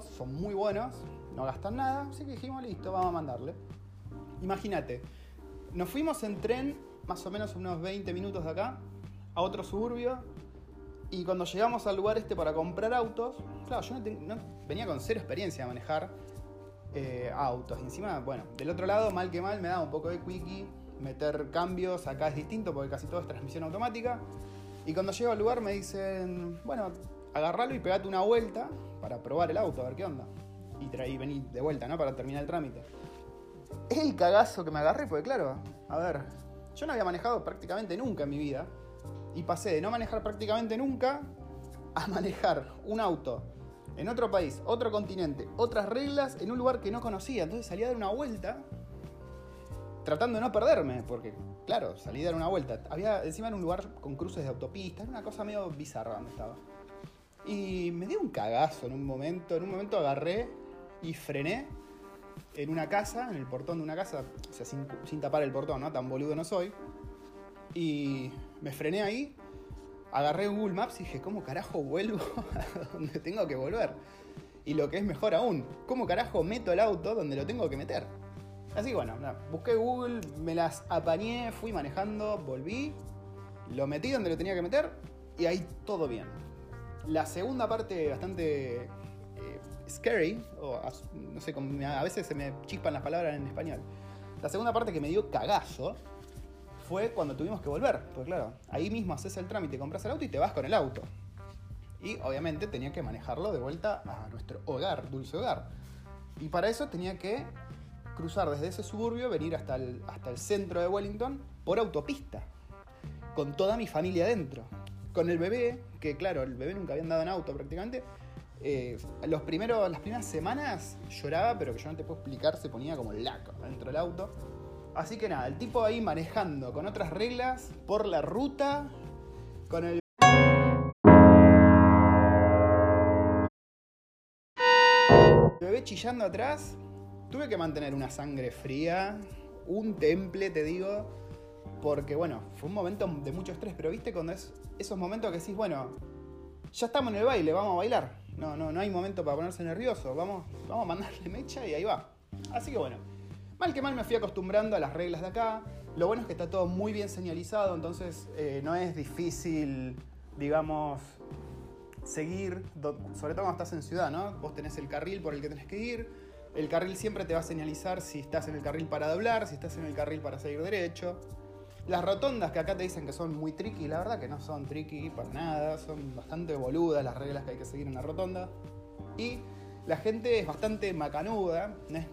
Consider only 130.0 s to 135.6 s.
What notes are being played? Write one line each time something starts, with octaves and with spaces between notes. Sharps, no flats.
E2 C#3 B3 C4 C#5 F#5
F2 G#2
B4 A#5
G#1 C#2 A#2